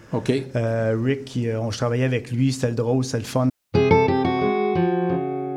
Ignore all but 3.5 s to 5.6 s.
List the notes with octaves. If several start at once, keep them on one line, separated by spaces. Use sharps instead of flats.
C3 G#4
A4
C3 G4
F#4
G#3
F3
C#3